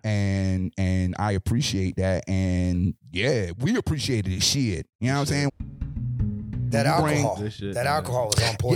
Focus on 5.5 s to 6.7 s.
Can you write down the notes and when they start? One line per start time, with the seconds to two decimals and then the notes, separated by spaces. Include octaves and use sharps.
5.60 C#3
5.81 C#3
5.96 B2
6.19 G#2
6.41 G#3
6.53 B1